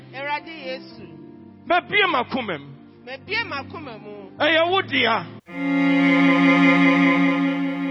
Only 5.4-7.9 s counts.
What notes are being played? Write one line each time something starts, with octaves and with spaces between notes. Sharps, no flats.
F3 C#4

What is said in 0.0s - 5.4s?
Awurade yesu mabie m'akoma mu mabie m'akoma mu ɛyɛ wo dea